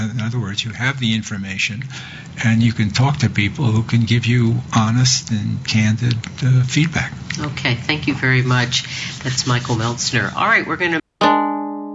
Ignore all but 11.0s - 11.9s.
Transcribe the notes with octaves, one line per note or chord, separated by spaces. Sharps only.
G#3 D4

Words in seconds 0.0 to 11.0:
in other words, you have the information, and you can talk to people who can give you honest and candid uh, feedback. Okay, thank you very much. That's Michael Meltsner. All right, we're going to